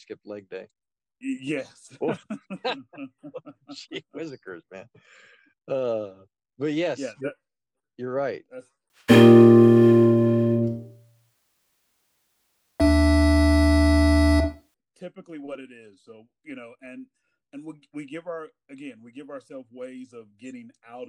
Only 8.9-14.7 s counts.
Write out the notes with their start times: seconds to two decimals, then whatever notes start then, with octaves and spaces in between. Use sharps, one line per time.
9.09 A#2 D#4 F4 G4 A#4
12.80 D#2 D4 E5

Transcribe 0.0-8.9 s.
skipped leg day Yes. Gee whizzikers man? Uh but yes yeah, that, you're right. that's